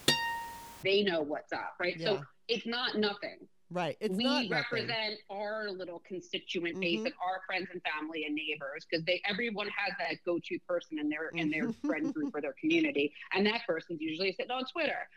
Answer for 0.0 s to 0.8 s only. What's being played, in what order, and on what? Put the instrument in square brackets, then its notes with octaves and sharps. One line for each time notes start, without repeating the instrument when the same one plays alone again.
[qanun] A#5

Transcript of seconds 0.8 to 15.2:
They know what's up, right? Yeah. So it's not nothing. Right. It's we not nothing. represent our little constituent base Mhm. and our friends and family and neighbors because they everyone has that go-to person in their in their Mm-hmm. friend group or their community, and that person's usually sitting on Twitter.